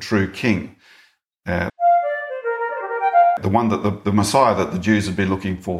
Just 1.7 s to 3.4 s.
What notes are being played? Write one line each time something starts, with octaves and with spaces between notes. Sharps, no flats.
F5
D5
C5
A#4
A#4
D5
C5
G4
A#4
G5
F5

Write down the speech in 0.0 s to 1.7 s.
true king, uh,